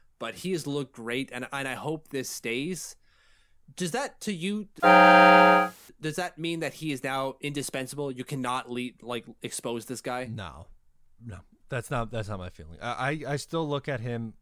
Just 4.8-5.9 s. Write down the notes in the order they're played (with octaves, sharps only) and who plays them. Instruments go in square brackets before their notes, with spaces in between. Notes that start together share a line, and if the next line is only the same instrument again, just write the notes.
[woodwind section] G#2 F#3 D#4 G#4 F5 G5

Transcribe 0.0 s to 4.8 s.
But he has looked great, and, and I hope this stays. Does that to you?